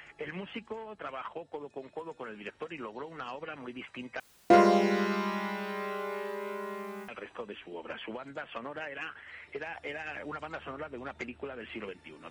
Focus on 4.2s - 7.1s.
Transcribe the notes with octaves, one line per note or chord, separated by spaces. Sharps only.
G3 G#3 F4 B4 F5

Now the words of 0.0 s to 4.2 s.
El músico trabajó codo con codo con el director y logró una obra muy distinta